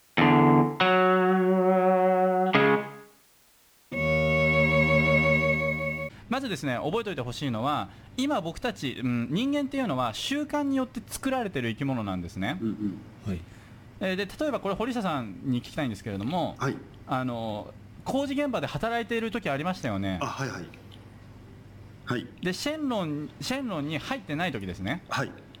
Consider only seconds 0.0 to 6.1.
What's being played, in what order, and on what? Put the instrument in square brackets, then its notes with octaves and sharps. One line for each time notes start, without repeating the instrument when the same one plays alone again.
[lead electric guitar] E2 D3
F#3
C#3 G#3
[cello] D#2 C#5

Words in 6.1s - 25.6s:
まずですね覚えておいてほしいのは今僕たち、うん、人間っていうのは習慣によって作られてる生き物なんですねうんうん。はい。えーで例えばこれ堀下さんに聞きたいんですけれどもはい。あの工事現場で働いている時ありましたよねあ、はいはい。はい。でシェンロンシェンロンに入ってない時ですねはい。